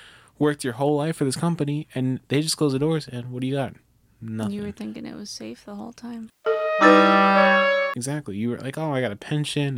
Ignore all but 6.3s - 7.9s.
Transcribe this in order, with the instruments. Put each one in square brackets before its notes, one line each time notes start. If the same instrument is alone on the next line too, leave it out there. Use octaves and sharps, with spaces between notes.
[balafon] A4 [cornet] D#5
[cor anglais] G3 [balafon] D#4 E4 B4 [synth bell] D6 E6 A6
[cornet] C#5 [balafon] D5